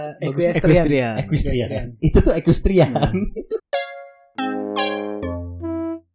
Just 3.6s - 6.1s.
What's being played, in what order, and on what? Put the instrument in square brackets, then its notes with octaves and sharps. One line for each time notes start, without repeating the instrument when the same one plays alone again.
[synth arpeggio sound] C#5 F5
[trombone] G#2 [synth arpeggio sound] C4
[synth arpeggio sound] C#5 G5 C6
F2
[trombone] E4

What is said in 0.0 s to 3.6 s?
Equestrian. Equestrian. Equestrian. Equestrian. Itu tuh equestrian.